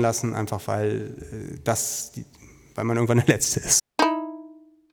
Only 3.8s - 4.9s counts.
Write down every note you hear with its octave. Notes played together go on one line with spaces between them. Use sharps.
D#4 E4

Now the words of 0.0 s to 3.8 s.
lassen, einfach weil äh, das, weil man irgendwann der Letzte ist.